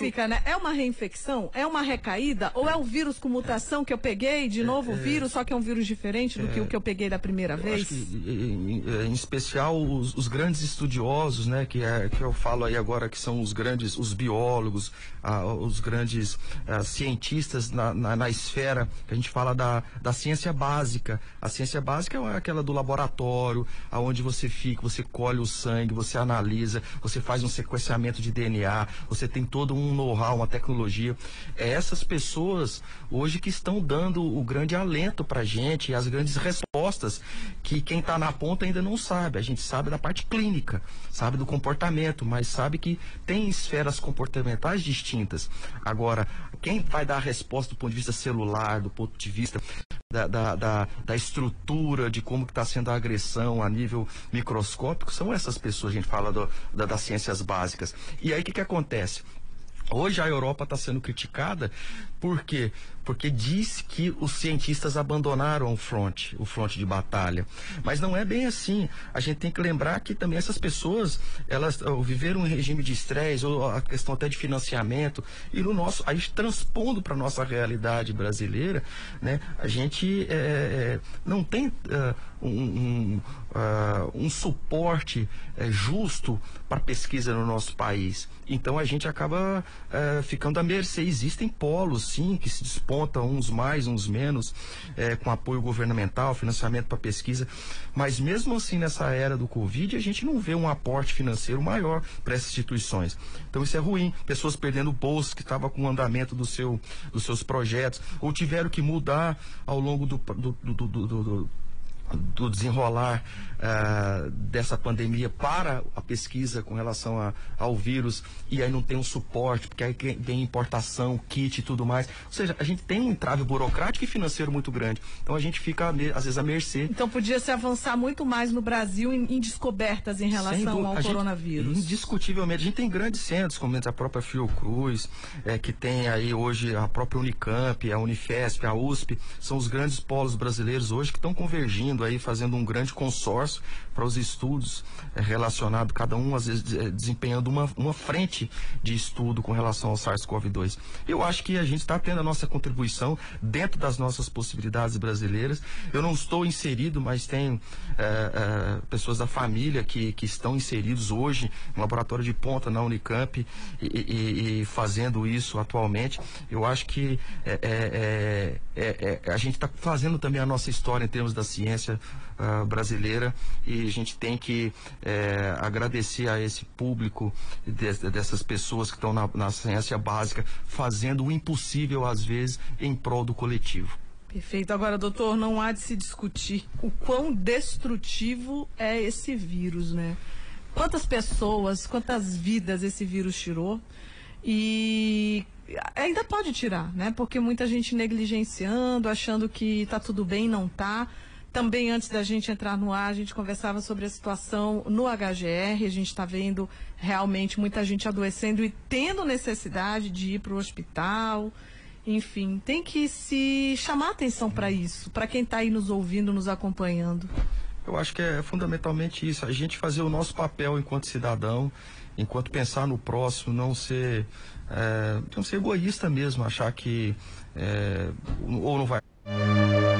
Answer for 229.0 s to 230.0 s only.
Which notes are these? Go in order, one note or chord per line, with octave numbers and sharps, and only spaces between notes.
G#2 D5